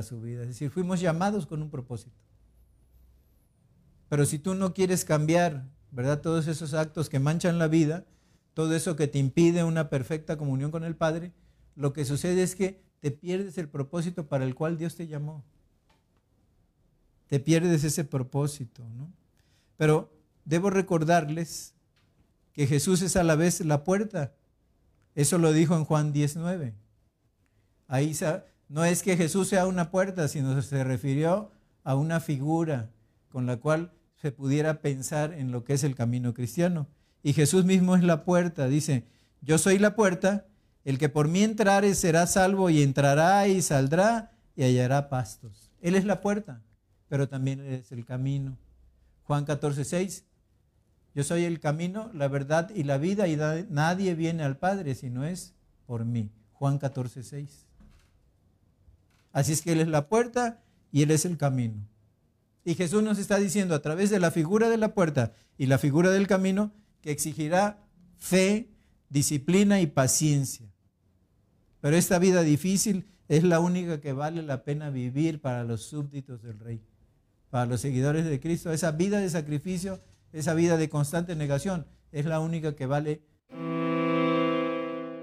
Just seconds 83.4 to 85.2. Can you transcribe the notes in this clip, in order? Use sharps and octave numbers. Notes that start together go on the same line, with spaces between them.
E3 C4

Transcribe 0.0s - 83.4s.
su vida. Es decir, fuimos llamados con un propósito. Pero si tú no quieres cambiar, ¿verdad? Todos esos actos que manchan la vida, todo eso que te impide una perfecta comunión con el Padre, lo que sucede es que te pierdes el propósito para el cual Dios te llamó. Te pierdes ese propósito, ¿no? Pero debo recordarles que Jesús es a la vez la puerta. Eso lo dijo en Juan 19. Ahí no es que Jesús sea una puerta, sino se refirió a una figura con la cual se pudiera pensar en lo que es el camino cristiano. Y Jesús mismo es la puerta, dice, yo soy la puerta, el que por mí entrare será salvo y entrará y saldrá y hallará pastos. Él es la puerta, pero también es el camino. Juan 14, 6, yo soy el camino, la verdad y la vida y nadie viene al Padre si no es por mí. Juan 14, 6. Así es que Él es la puerta y Él es el camino. Y Jesús nos está diciendo a través de la figura de la puerta y la figura del camino que exigirá fe, disciplina y paciencia. Pero esta vida difícil es la única que vale la pena vivir para los súbditos del rey, para los seguidores de Cristo. Esa vida de sacrificio, esa vida de constante negación, es la única que vale